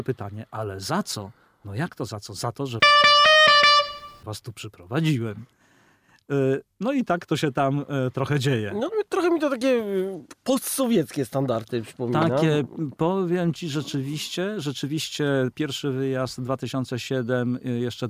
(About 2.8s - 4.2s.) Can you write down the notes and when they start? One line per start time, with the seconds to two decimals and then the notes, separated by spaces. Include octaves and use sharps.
2.83 D5
3.04 D5
3.26 D#5
3.48 D5
3.64 D5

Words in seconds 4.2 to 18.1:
was tu przyprowadziłem. Y, no i tak to się tam y, trochę dzieje. No, trochę mi to takie y, postsowieckie standardy przypomina. Takie, powiem ci rzeczywiście, rzeczywiście pierwszy wyjazd 2007, jeszcze